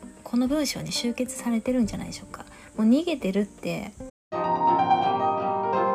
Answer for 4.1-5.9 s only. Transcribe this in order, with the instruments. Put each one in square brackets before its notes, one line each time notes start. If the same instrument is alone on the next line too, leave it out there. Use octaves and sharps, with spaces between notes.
[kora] F3 D#4 G4 [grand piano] D#5
[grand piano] A#5
A#5
[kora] A#2 F3 C4 [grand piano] A#5
[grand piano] G5
G5
[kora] G3 A#3 G4 [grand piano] G5
[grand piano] D#5
[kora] G3 A#3 G4
[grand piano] A#4
[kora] G3 C4 F4 [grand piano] C5